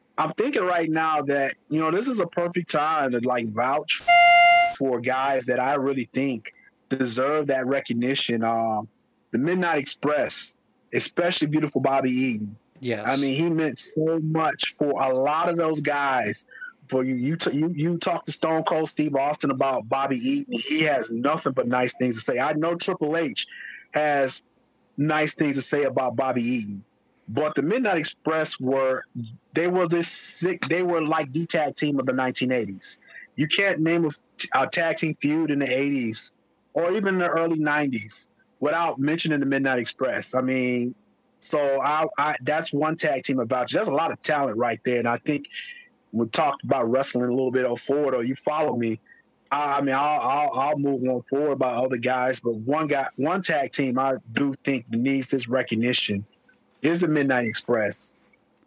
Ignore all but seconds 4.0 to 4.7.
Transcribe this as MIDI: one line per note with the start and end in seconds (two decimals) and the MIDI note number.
4.08 4.68 77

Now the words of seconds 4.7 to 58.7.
for guys that I really think deserve that recognition. Um, the Midnight Express, especially beautiful Bobby Eaton. Yes. I mean, he meant so much for a lot of those guys. For you, you, t- you, you talk to Stone Cold Steve Austin about Bobby Eaton. He has nothing but nice things to say. I know Triple H has nice things to say about Bobby Eaton, but the Midnight Express were they were this sick. They were like the tag team of the 1980s. You can't name a, a tag team feud in the 80s or even the early 90s without mentioning the Midnight Express. I mean, so I, I that's one tag team about you. There's a lot of talent right there, and I think we talked about wrestling a little bit on forward, or you follow me. I, I mean, I'll, I'll, I'll move on forward about other guys, but one guy, one tag team, I do think needs this recognition is the Midnight Express.